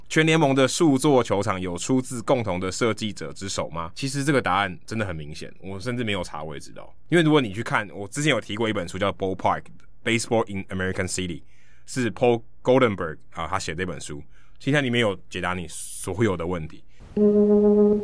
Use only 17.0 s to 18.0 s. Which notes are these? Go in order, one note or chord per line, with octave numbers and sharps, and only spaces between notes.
G#3